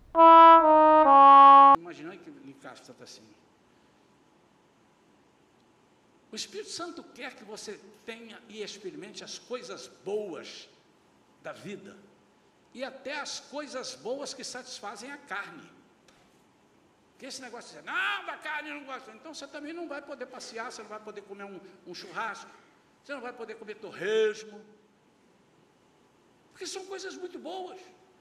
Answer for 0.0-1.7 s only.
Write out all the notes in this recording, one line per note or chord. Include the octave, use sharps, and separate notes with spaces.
E4
D#4
C#4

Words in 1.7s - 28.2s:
imaginei que linkasse tanto assim. O Espírito Santo quer que você tenha e experimente as coisas boas da vida e até as coisas boas que satisfazem a carne. Que esse negócio de dizer, não, da carne eu não gosto. Então você também não vai poder passear, você não vai poder comer um, um churrasco, você não vai poder comer torresmo. Porque são coisas muito boas.